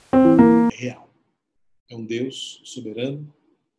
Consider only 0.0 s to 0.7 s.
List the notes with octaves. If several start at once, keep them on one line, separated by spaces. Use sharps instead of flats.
C4
E3
A#3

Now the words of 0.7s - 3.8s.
real. É um Deus soberano,